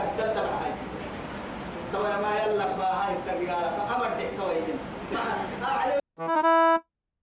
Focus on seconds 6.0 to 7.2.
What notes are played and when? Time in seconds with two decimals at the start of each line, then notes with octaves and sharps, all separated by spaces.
6.19 E3
6.27 E4
6.35 D#4
6.43 E4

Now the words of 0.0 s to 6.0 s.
الدلت العايز تو ما يلا باهاي التقيارة أمر دي تويدين أعلى